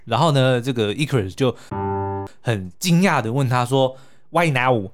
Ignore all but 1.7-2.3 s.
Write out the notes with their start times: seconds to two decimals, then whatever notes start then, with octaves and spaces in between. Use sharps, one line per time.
1.71 G2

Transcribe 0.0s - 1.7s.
然后呢，这个 Icarus 就